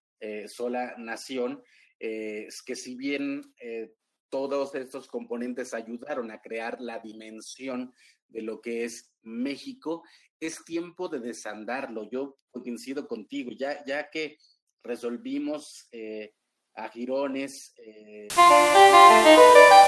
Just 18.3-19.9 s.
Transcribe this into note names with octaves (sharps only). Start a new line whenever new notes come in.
F4
D4
G4
F4
A3
D#4
B4
D5
G5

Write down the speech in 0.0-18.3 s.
eh, sola nación, eh, es que si bien todos estos componentes ayudaron a crear la dimensión de lo que es México, es tiempo de desandarlo. Yo coincido contigo, ya, ya que resolvimos a Girones